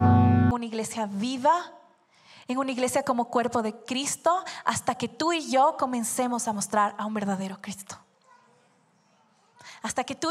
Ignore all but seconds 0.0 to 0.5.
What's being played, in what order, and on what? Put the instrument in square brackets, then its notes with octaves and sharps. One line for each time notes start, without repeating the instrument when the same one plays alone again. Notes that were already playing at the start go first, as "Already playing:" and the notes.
Already playing: [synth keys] G2 E3 A3 [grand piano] B2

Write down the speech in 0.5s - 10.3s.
una iglesia viva, en una iglesia como cuerpo de Cristo, hasta que tú y yo comencemos a mostrar a un verdadero Cristo. Hasta que tú